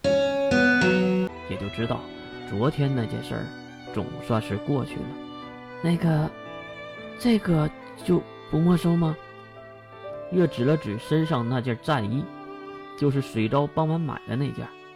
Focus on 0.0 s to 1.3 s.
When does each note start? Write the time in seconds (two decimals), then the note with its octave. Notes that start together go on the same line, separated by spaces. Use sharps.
0.04 C#4
0.51 B3
0.81 F#3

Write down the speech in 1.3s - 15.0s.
也就知道昨天那件事儿总算是过去了。那个。这个就不没收吗？月指了指身上那件战衣，就是水昭帮忙买的那件，